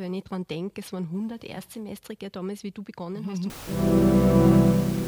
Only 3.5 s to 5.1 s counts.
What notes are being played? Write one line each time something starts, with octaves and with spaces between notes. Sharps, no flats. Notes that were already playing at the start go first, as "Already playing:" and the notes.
C2 E3 F#3 G3 B3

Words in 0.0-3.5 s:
Wenn ich daran denke, es waren 100 Erstsemestrige damals, wie du begonnen hast, mhm.